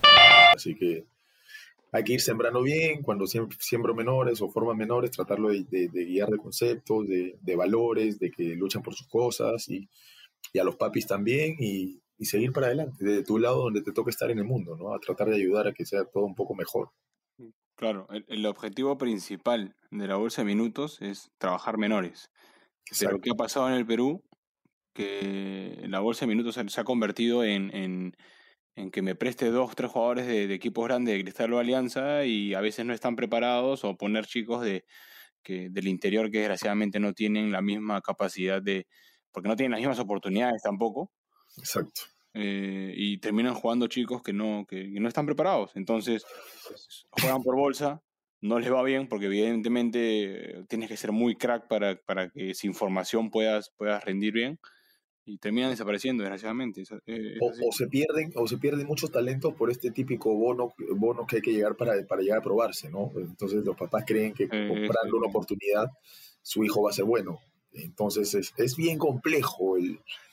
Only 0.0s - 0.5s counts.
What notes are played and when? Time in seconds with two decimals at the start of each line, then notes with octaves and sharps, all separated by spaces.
0.04 D5
0.18 F5
0.31 F5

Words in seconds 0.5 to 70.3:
Así que hay que ir sembrando bien, cuando siem- siembro menores o forman menores, tratarlo de, guiar de conceptos, de, valores, de que luchan por sus cosas y, a los papis también y, y seguir para adelante, desde tu lado donde te toca estar en el mundo, ¿no? A tratar de ayudar a que sea todo un poco mejor. Claro, el, el objetivo principal de la bolsa de minutos es trabajar menores. Pero Exacto. ¿qué ha pasado en el Perú? Que la bolsa de minutos se, se ha convertido en, en, en que me preste dos, tres jugadores de, de equipos grandes de Cristal o Alianza y a veces no están preparados o poner chicos de, que, del interior que desgraciadamente no tienen la misma capacidad de, porque no tienen las mismas oportunidades tampoco, Exacto. Eh, y terminan jugando chicos que no, que, que no están preparados. Entonces, juegan por bolsa, no les va bien porque evidentemente eh, tienes que ser muy crack para, para que sin formación puedas, puedas rendir bien y terminan desapareciendo, desgraciadamente. Es- es O, o se pierden o se pierden muchos talentos por este típico bono bono que hay que llegar para, para llegar a probarse no entonces los papás creen que Eh, comprando una oportunidad su hijo va a ser bueno entonces es, es bien complejo el,